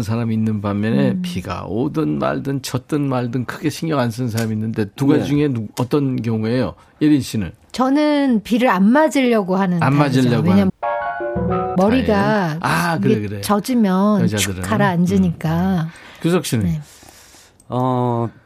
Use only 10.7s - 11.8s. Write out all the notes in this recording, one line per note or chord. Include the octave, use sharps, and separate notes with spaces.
D5 F5 G#5 A#5 C#6
F5 F#6
F4 D5
D#2 A#2 F3 G3 B4 C5
F#4 C#5 F#5 D#6 E6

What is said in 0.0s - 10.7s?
사람이 있는 반면에 음. 비가 오든 말든 젖든 말든 크게 신경 안 쓰는 사람이 있는데 두 가지 네. 중에 누- 어떤 경우에요? 예린 씨는 저는 비를 안 맞으려고 하는 안 타입이죠. 맞으려고 왜냐면 하는